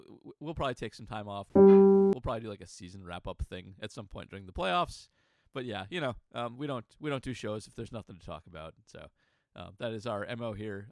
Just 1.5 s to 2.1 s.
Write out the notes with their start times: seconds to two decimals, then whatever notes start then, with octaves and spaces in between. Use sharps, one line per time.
1.55 G3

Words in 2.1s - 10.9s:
We'll probably do like a season wrap up thing at some point during the playoffs. But yeah, you know, um, we don't we don't do shows if there's nothing to talk about. So um, that is our mo here.